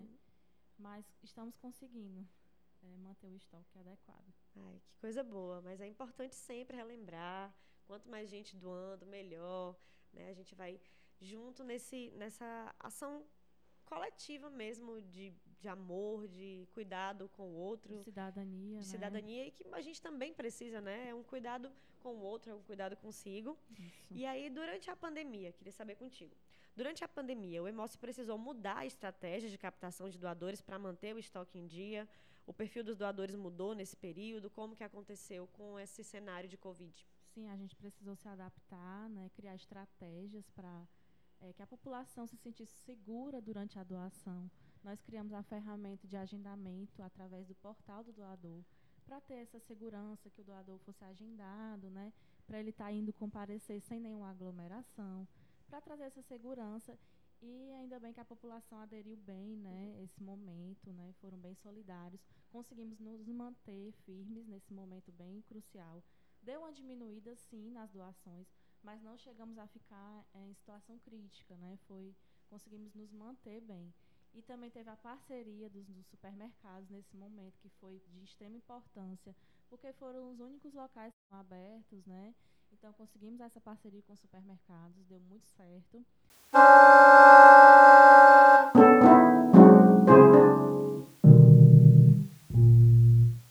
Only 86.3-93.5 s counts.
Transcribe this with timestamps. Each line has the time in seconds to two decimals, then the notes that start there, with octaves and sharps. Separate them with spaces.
86.54 C#4 D4 C5
88.75 B3 C#4 D4 A4
89.01 B3 D#4 E4
89.53 F#3 G#3 C4 D4 D#4 F#4
90.07 C#3 C4 E4 G#4 C5
90.33 D4
91.24 B2 D3 D#3 G3
92.50 G1 A#2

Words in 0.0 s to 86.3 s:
Uhum. Mas estamos conseguindo é, manter o estoque adequado. Ai, que coisa boa, mas é importante sempre relembrar, quanto mais gente doando, melhor, né? A gente vai junto nesse, nessa ação coletiva mesmo de, de amor, de cuidado com o outro. De cidadania. De né? cidadania e que a gente também precisa, né? É um cuidado com o outro, é um cuidado consigo. Isso. E aí, durante a pandemia, queria saber contigo. Durante a pandemia, o Emoce precisou mudar a estratégia de captação de doadores para manter o estoque em dia. O perfil dos doadores mudou nesse período. Como que aconteceu com esse cenário de Covid? Sim, a gente precisou se adaptar, né? criar estratégias para é, que a população se sentisse segura durante a doação. Nós criamos a ferramenta de agendamento através do portal do doador para ter essa segurança que o doador fosse agendado, né, para ele estar tá indo comparecer sem nenhuma aglomeração, para trazer essa segurança e ainda bem que a população aderiu bem, né, esse momento, né, foram bem solidários. Conseguimos nos manter firmes nesse momento bem crucial. Deu uma diminuída sim nas doações, mas não chegamos a ficar é, em situação crítica, né? Foi conseguimos nos manter bem. E também teve a parceria dos, dos, supermercados nesse momento, que foi de extrema importância, porque foram os únicos locais abertos, né? Então conseguimos essa parceria com os supermercados, deu muito certo,